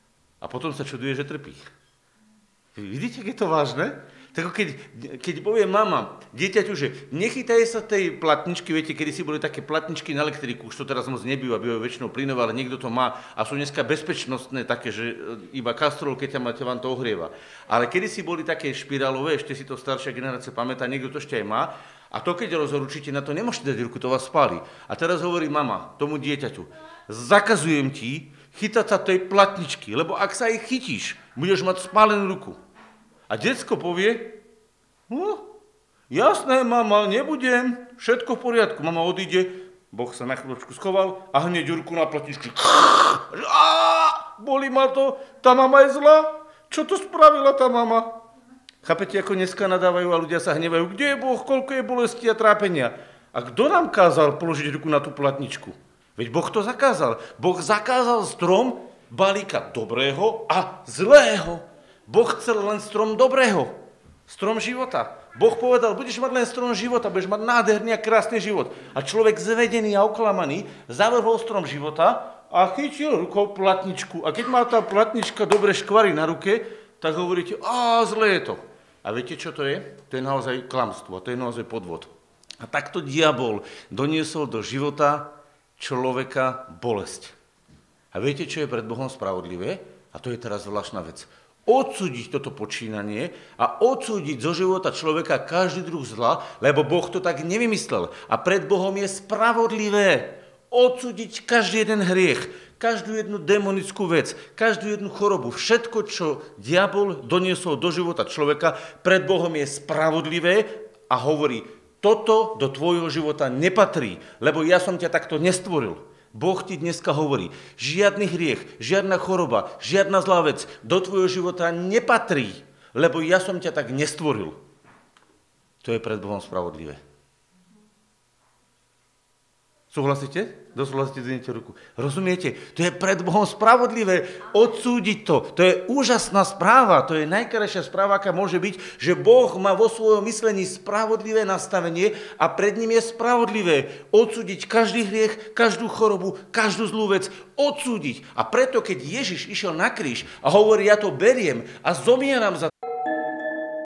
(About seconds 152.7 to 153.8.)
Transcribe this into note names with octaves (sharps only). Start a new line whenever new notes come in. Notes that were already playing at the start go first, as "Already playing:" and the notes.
A#4 F#5
D#4 D#5
D#4
D#5
D#4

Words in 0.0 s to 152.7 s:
A potom sa čuduje, že trpí. Vidíte, keď je to vážne? Tak keď, keď povie mama dieťaťu, že nechytaj sa tej platničky, viete, kedy si boli také platničky na elektriku, už to teraz moc nebýva, bývajú väčšinou plynové, ale niekto to má a sú dneska bezpečnostné také, že e, iba kastrol, keď ťa máte, vám to ohrieva. Ale kedy si boli také špirálové, ešte si to staršia generácia pamätá, niekto to ešte aj má, a to keď rozhorúčite na to, nemôžete dať ruku, to vás spáli. A teraz hovorí mama tomu dieťaťu, zakazujem ti chytať sa tej platničky, lebo ak sa ich chytíš, budeš mať spálenú ruku. A detsko povie, no, jasné, mama, nebudem, všetko v poriadku. Mama odíde, Boh sa na chvíľočku schoval a hneď ruku na platničku. Boli ma to, tá mama je zlá. Čo to spravila tá mama? Chápete, ako dneska nadávajú a ľudia sa hnevajú. Kde je Boh, koľko je bolesti a trápenia? A kto nám kázal položiť ruku na tú platničku? Veď Boh to zakázal. Boh zakázal strom balíka dobrého a zlého. Boh chcel len strom dobrého. Strom života. Boh povedal, budeš mať len strom života, budeš mať nádherný a krásny život. A človek zvedený a oklamaný zavrhol strom života a chytil rukou platničku. A keď má tá platnička dobre škvary na ruke, tak hovoríte, a zle je to. A viete, čo to je? To je naozaj klamstvo, to je naozaj podvod. A takto diabol doniesol do života človeka bolesť. A viete, čo je pred Bohom spravodlivé? A to je teraz zvláštna vec odsúdiť toto počínanie a odsúdiť zo života človeka každý druh zla, lebo Boh to tak nevymyslel. A pred Bohom je spravodlivé odsúdiť každý jeden hriech, každú jednu demonickú vec, každú jednu chorobu, všetko, čo diabol doniesol do života človeka, pred Bohom je spravodlivé a hovorí, toto do tvojho života nepatrí, lebo ja som ťa takto nestvoril. Boh ti dneska hovorí, žiadny hriech, žiadna choroba, žiadna zlá vec do tvojho života nepatrí, lebo ja som ťa tak nestvoril. To je pred Bohom spravodlivé. Súhlasíte? Doslovne zdvihnite ruku. Rozumiete? To je pred Bohom spravodlivé odsúdiť to. To je úžasná správa. To je najkrajšia správa, aká môže byť, že Boh má vo svojom myslení spravodlivé nastavenie a pred ním je spravodlivé odsúdiť každý hriech, každú chorobu, každú zlú vec. Odsúdiť. A preto, keď Ježiš išiel na kríž a hovorí, ja to beriem a zomieram za